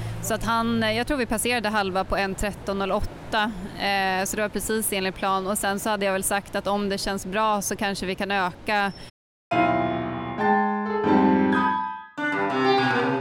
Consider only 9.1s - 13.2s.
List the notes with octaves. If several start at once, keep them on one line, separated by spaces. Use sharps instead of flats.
D#1 B1 E4 F4 F5 D#7
G#3 G5 A5 A6
G#4 A4
F2 G#2 G3 C4 A5
A5 B5 D#6 G6 G#6
D4
G2
C3
G4
B2
A#2
C3